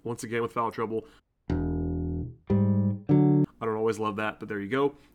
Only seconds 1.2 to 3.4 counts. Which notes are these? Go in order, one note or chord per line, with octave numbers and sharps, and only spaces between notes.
E1
G#2 G3
D3 F#3